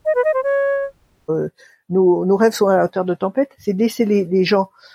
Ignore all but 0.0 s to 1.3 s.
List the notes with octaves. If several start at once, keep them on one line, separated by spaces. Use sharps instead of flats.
D#5
B4
D#5
C5
C#5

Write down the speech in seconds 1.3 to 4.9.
Euh, nos, rêves sont à la hauteur de tempête. C'est d'essayer les, les gens,